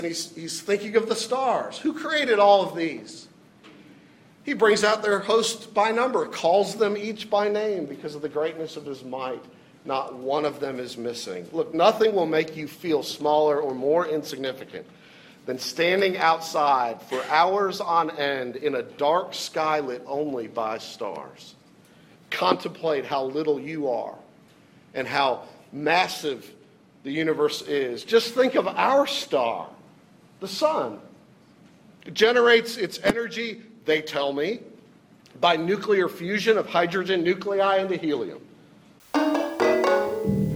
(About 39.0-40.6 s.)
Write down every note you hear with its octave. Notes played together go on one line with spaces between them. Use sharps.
D4 D#4
E4 D5
A#3 E4 F#4 D#5 B6
G#3 C#5
A4
D#1 G2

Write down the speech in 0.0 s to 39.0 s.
And he's, he's thinking of the stars. Who created all of these? He brings out their host by number, calls them each by name because of the greatness of his might. Not one of them is missing. Look, nothing will make you feel smaller or more insignificant than standing outside for hours on end in a dark sky lit only by stars. Contemplate how little you are and how massive the universe is. Just think of our star, the sun. It generates its energy they tell me, by nuclear fusion of hydrogen nuclei into helium.